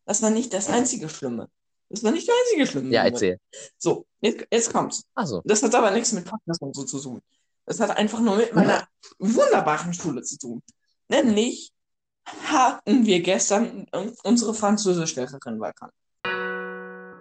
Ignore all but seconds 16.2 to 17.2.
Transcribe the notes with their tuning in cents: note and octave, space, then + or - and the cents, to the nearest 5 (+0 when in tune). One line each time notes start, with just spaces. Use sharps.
F#3 +0 B4 -20 A#5 +5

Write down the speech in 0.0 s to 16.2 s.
Das war nicht das einzige Schlimme. Das war nicht das einzige Schlimme. Ja, erzähl. So, jetzt, jetzt kommt's. Achso. Das hat aber nichts mit Podcast und so zu tun. Das hat einfach nur mit meiner wunderbaren Schule zu tun. Nämlich hatten wir gestern äh, unsere Französischlehrerin war krank.